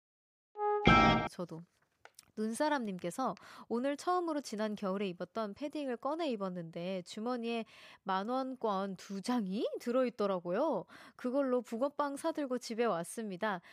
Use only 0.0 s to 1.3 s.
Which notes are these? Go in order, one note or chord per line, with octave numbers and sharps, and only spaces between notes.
G#4
A1 B2 A#3 D#4 G5 E6 G6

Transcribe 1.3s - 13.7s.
저도. 눈사람님께서 오늘 처음으로 지난 겨울에 입었던 패딩을 꺼내 입었는데 주머니에 만원권 두 장이 들어있더라고요. 그걸로 붕어빵 사들고 집에 왔습니다.